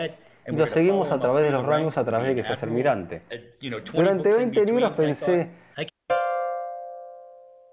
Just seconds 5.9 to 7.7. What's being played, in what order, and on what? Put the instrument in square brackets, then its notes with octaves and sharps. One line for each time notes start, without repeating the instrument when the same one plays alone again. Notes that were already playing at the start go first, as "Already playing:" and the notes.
[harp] C5 D5 F5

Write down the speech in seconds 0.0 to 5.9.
y lo seguimos a través de los rangos a través de que seas almirante. Durante 20 libros pensé,